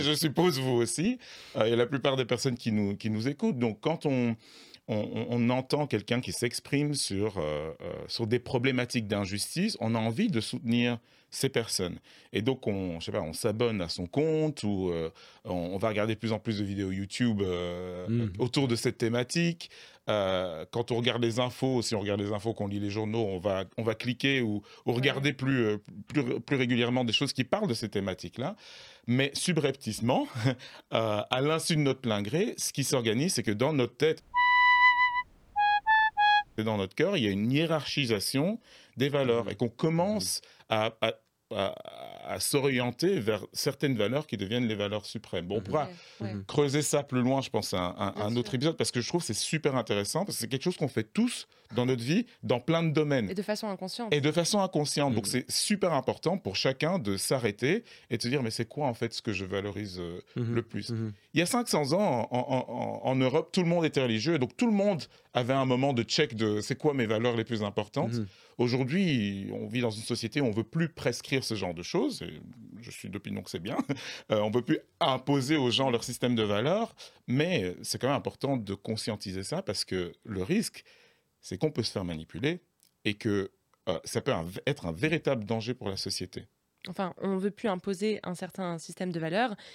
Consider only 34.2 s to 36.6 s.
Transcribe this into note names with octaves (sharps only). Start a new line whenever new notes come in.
B5
G#5
A5
G#5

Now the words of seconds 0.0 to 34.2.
je suppose vous aussi, euh, et la plupart des personnes qui nous, qui nous écoutent. Donc quand on on, entend quelqu'un qui s'exprime sur, euh, euh, sur des problématiques d'injustice, on a envie de soutenir ces personnes. Et donc, on, je sais pas, on s'abonne à son compte ou euh, on, va regarder de plus en plus de vidéos YouTube mm. autour de cette thématique. quand on regarde les infos, si on regarde les infos, qu'on lit les journaux, on va, on va cliquer ou, regarder plus, plus, plus, régulièrement des choses qui parlent de ces thématiques-là. Mais subrepticement, euh, à l'insu de notre plein gré, ce qui s'organise, c'est que dans notre tête